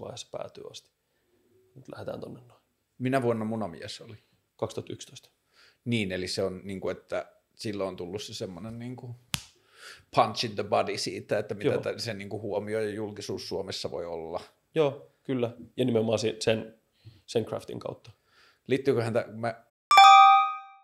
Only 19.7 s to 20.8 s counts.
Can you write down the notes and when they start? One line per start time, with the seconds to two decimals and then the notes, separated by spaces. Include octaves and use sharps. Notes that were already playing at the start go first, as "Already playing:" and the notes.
19.91 D6
19.97 G5
20.04 D#6